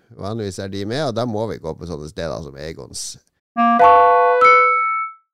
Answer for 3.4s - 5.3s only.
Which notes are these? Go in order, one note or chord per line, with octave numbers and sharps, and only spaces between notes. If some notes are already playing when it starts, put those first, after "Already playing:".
A#3
B4 F5 A5 C#6
E6 C#7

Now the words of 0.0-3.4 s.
Vanligvis er de med, og da må vi gå på sånne steder som Egons.